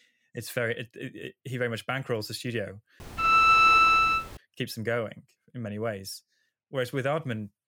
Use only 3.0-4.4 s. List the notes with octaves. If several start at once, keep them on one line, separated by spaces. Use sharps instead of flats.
E6